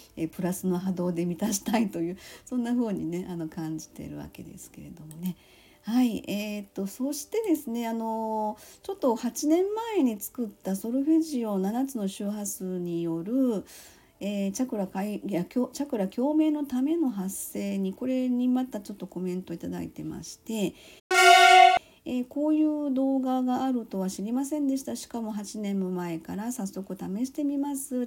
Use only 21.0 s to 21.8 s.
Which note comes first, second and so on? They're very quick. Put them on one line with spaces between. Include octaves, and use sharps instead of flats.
F#4 F5 F#5